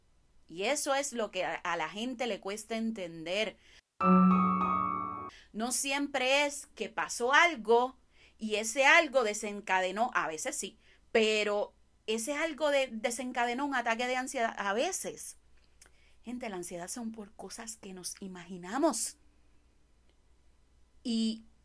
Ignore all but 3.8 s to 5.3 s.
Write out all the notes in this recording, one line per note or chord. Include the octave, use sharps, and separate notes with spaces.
F#3 D6 E6
C#6 D#6
C#6 D#6